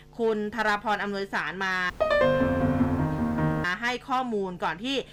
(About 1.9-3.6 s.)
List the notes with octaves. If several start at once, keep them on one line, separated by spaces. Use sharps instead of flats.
D#5
D5
G1 C5
F2
G1
F2
D#3
D#2
D#3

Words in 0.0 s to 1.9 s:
คุณธราพรอำนวยสารมา